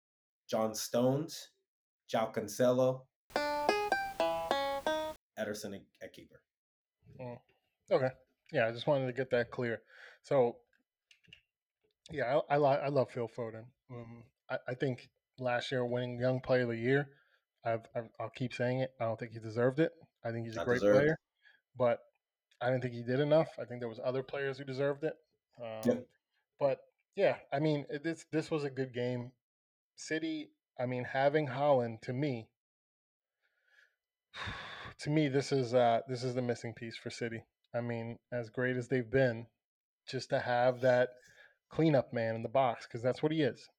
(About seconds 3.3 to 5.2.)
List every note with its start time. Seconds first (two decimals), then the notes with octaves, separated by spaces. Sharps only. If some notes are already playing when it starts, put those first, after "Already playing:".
3.36 D4
3.69 G#4
3.92 G5
4.20 E3
4.51 C#4
4.86 D#4